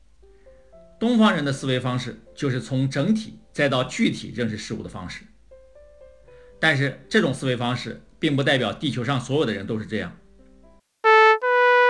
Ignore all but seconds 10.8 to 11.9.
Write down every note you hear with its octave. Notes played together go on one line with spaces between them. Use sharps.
A4
B4